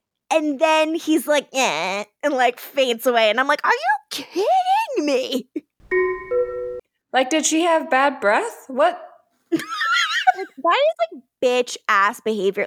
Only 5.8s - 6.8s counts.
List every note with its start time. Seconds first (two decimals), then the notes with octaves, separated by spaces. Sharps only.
5.91 F#4 A#6 C#7
6.31 B4